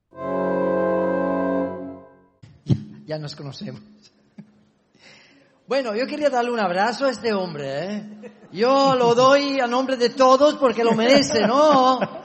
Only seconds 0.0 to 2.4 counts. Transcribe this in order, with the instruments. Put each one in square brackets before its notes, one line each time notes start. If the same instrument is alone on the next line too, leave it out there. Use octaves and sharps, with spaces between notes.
[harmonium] F#2 C#3 E4 C5